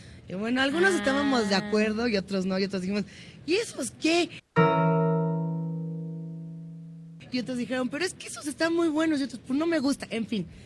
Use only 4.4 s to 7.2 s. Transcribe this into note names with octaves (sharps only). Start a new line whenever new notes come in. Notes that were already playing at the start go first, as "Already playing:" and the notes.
E3 C#4 A#4 A#5 E6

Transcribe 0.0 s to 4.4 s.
Y bueno, algunos Ah. estábamos de acuerdo y otros no, y otros dijimos, ¿y esos qué?